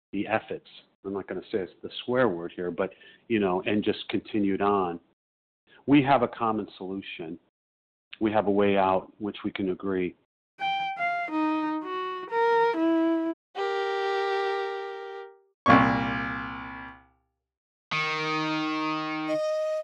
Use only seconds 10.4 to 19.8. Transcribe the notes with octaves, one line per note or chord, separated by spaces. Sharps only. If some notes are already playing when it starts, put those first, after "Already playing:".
G5
F5
D#4
F#4
A#4
E4
G4 A#4
C2 A#2 C#6
D#3
D#5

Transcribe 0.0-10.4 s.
the efforts. I'm not going to say it's the swear word here, but you know, and just continued on. We have a common solution. We have a way out which we can agree.